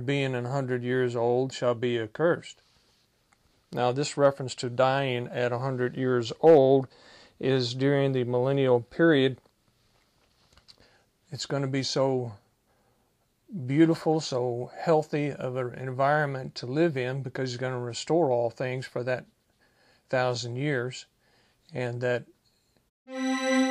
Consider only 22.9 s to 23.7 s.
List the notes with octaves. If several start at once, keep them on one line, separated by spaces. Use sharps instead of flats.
C4 B6